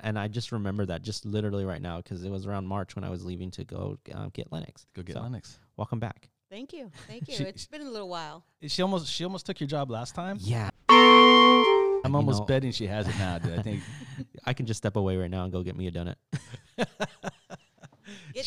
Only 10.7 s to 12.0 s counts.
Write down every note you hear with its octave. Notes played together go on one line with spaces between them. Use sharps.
B3 A4 A#5 C6 C#6 D7
G4